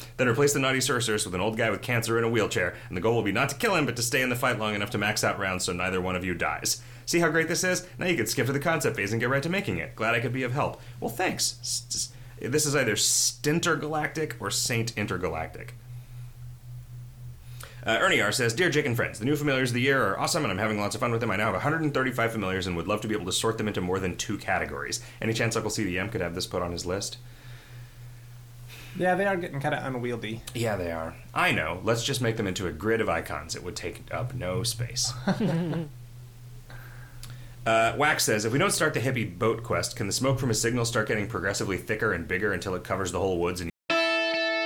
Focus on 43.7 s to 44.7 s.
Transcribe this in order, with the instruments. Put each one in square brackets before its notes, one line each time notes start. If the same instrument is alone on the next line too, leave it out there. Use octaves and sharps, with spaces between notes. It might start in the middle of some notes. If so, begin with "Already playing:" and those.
[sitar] E4 [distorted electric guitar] A4
[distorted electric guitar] A4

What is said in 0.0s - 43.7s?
Then replace the naughty sorceress with an old guy with cancer in a wheelchair, and the goal will be not to kill him, but to stay in the fight long enough to max out rounds so neither one of you dies. See how great this is? Now you can skip to the concept phase and get right to making it. Glad I could be of help. Well, thanks. S- s- This is either Stintergalactic or Saint Intergalactic. Uh, Ernie R says, Dear Jake and friends, the new familiars of the year are awesome and I'm having lots of fun with them. I now have 135 familiars and would love to be able to sort them into more than two categories. Any chance Uncle CDM could have this put on his list? yeah, they are getting kind of unwieldy. Yeah, they are. I know. Let's just make them into a grid of icons. It would take up no space. uh, Wax says, if we don't start the hippie boat quest, can the smoke from his signal start getting progressively thicker and bigger until it covers the whole woods and